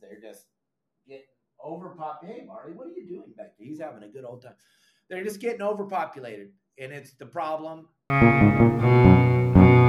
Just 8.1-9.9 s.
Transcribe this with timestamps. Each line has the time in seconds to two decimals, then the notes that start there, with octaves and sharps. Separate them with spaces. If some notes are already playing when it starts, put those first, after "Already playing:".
Already playing: C#3
8.22 A#2
8.41 G#2
8.60 A#2
8.80 B2
9.04 F#2
9.55 F#2 B2